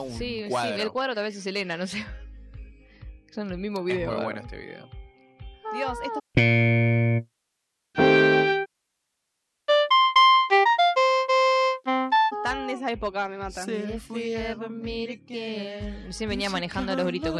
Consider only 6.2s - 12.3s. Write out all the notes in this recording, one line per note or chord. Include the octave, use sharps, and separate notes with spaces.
A#2
D#3 A3 C4 G4 G5
D5
C6
C6
G4
A#5
F5
C5
C5
C4
A5